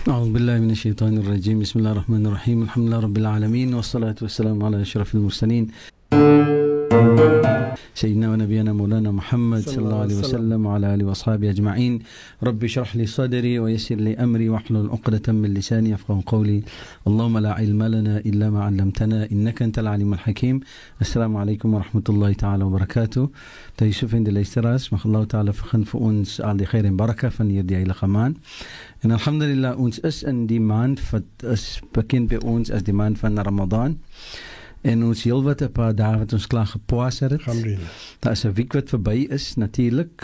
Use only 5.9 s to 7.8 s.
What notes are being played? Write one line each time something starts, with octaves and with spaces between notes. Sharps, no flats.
D3
A#2
D#3
C3